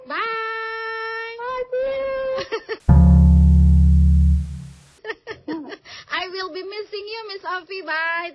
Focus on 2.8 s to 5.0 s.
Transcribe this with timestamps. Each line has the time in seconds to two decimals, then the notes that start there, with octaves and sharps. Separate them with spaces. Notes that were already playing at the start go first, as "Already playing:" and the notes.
2.88 D2 C#3 F3